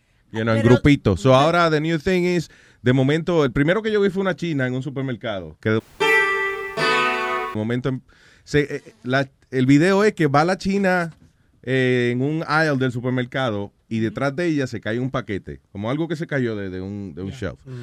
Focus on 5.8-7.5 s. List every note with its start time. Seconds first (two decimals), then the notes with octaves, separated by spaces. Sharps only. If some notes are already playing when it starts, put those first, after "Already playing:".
6.00 G4 A4
6.77 A3 B3 F#4